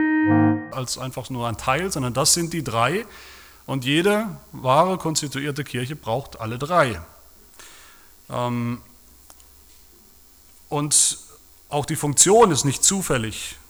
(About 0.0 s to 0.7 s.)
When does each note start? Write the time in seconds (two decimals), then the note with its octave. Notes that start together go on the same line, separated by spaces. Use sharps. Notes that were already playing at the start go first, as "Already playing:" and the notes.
Already playing: D#4
0.24 G#2 D#3 A#3